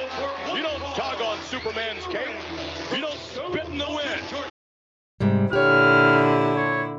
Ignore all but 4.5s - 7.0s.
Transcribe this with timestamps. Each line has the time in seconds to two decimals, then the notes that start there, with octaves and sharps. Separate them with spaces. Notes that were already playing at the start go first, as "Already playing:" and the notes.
5.20 G#2 C3 G3
5.53 A#2 D3 E4 G4 C#5 F6
6.57 C#5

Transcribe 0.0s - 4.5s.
You don't tug on Superman's cape. You don't spit in the wind.